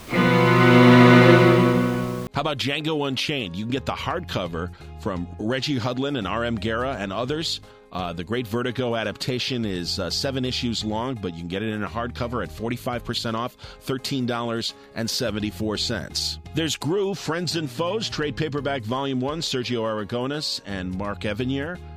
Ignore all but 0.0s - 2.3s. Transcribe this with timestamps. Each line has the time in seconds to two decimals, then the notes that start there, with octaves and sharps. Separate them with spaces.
0.11 B2 F3 F#3 B3